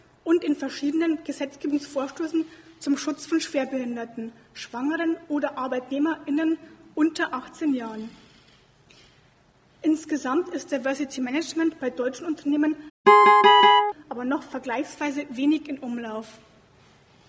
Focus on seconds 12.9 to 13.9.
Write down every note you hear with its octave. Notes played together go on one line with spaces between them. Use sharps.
G#4 C6
G#4
G#4 B5
G#4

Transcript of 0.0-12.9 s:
und in verschiedenen Gesetzgebungsvorstoßen zum Schutz von Schwerbehinderten, Schwangeren oder ArbeitnehmerInnen unter 18 Jahren. Insgesamt ist Diversity Management bei deutschen Unternehmen